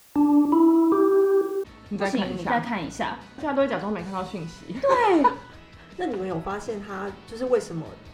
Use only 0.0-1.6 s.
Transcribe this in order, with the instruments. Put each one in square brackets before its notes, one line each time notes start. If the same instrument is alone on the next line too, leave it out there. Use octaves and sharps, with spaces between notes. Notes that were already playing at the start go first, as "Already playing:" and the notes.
[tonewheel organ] D4
E4
G4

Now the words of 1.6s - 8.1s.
：“你再看一下，你再看一下。”现在都会假装没看到讯息。对。那你们有发现他就是为什么